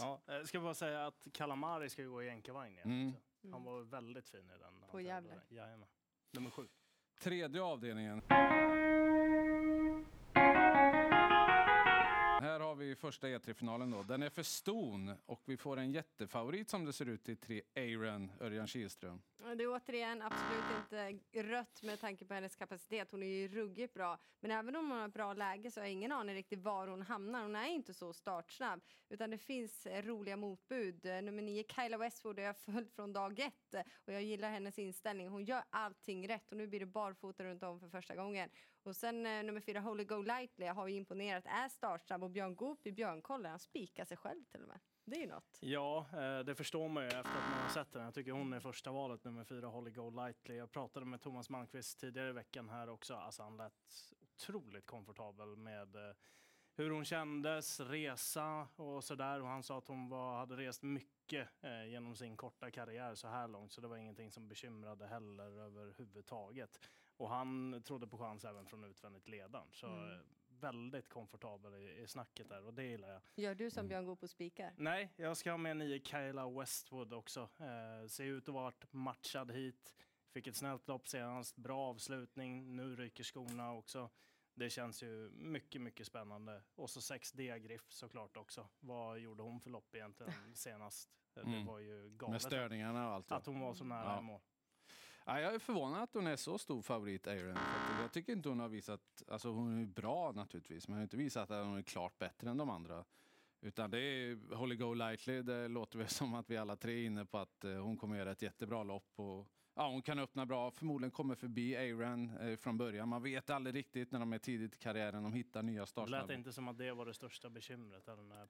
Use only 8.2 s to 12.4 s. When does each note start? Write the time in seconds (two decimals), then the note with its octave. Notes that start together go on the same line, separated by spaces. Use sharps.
8.31 C#4 F4
8.51 D#4
8.69 D#4
10.36 C#4 F4
10.55 D#4 F#4
10.75 C#4
10.93 D#4
11.12 F4 G#4
11.30 F4 G#4
11.48 F#4 A#4
11.67 G#4 B4
11.86 F#4 A#4
12.00 A#4
12.04 F4 G#4